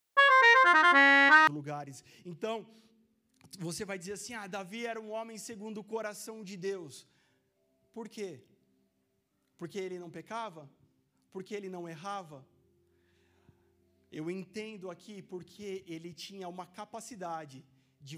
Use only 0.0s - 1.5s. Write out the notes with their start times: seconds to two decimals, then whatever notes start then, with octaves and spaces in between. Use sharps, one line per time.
0.17 C#5
0.29 C5
0.42 A#4
0.55 C5
0.65 F4
0.74 D#4
0.83 F4
0.93 C#4
1.30 D#4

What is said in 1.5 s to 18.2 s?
lugares. Então, você vai dizer assim: ah, Davi era um homem segundo o coração de Deus. Por quê? Porque ele não pecava? Porque ele não errava? Eu entendo aqui porque ele tinha uma capacidade de